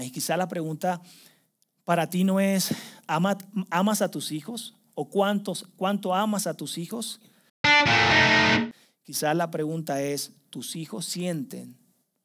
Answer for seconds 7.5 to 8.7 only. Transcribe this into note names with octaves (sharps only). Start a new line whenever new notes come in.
D4
A#2 A3
A3 D#4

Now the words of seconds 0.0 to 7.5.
Y quizá la pregunta para ti no es, ¿amas a tus hijos? ¿O cuántos, cuánto amas a tus hijos?